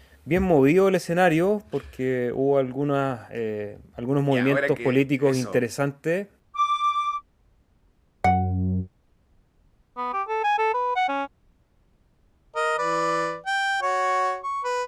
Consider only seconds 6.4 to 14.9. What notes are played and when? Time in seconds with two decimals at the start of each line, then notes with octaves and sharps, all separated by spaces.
6.55 D6
8.24 F#2 F#5
9.97 B3
10.13 G4
10.28 A4
10.44 G#5
10.58 A4
10.74 B4
10.96 F#5
11.09 C#4
12.56 A#4 D#5
12.78 E3 B4 D5
13.46 G5
13.82 F#4 C#5
14.44 C#6
14.65 B4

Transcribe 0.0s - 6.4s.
bien movido el escenario porque hubo algunas, eh, algunos movimientos políticos interesantes.